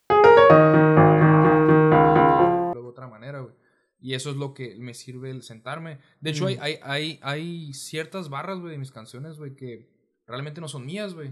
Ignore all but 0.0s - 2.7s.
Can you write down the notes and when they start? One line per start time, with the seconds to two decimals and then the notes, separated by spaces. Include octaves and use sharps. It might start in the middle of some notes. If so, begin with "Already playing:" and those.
0.10 G#4
0.24 A#4
0.37 C#5
0.50 D#3 D#5
0.74 D#3
0.97 G#1
1.21 D#3
1.45 D#3
1.68 D#3
1.92 C#2
2.16 C#2
2.39 F3